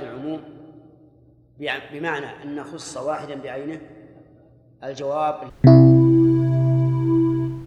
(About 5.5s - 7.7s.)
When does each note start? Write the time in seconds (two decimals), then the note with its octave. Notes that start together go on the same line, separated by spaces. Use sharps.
5.64 C3 E4